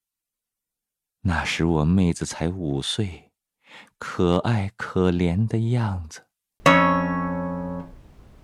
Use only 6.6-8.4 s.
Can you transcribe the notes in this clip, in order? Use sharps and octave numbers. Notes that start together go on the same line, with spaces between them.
F2 C#4 C#5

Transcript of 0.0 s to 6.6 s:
那时我妹子才五岁，可爱可怜的样子。